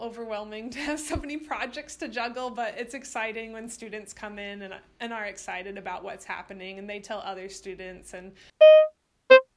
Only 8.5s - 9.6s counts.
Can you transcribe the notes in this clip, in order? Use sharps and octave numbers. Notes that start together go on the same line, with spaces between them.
D#5
C5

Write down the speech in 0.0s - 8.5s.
overwhelming to have so many projects to juggle, but it's exciting when students come in and, and are excited about what's happening and they tell other students. And,